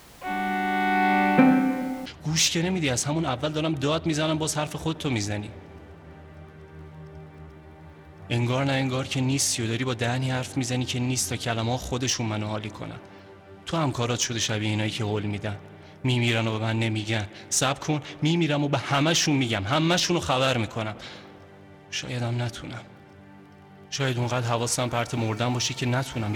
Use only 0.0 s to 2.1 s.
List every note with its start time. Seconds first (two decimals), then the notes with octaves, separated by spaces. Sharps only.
0.21 G3 D4 F#4
1.39 C4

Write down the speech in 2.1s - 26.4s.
گوش که نمیدی از همون اول دارم داد می‌زنم باز حرف خودتو می‌زنی. انگار نه انگار که نیستی و داری با دهنی حرف می‌زنی که نیست تا کلمه خودشون منو حالی کنن. تو همکارات شده شبیه اینایی که حل میدن. میمیرن و به من نمیگن. سب کن. میمیرم و به همشون میگم. همشون رو خبر می‌کنم. شایدم نتونم. شاید اونقدر حواسم پرت مردن باشه که نتونم.